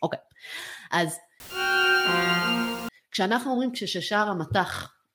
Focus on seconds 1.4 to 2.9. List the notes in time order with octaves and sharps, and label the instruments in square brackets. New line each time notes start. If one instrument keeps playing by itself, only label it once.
[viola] F#4 G5 [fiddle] F6
[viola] F3
A#3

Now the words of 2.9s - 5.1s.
כשאנחנו אומרים כששער המטח